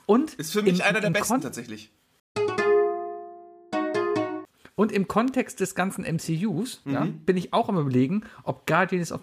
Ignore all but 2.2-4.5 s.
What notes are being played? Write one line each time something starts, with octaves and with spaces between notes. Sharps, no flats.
G#4
F#4
F4 G#4
D#4 F#4
F4 G#4
D#4 F#4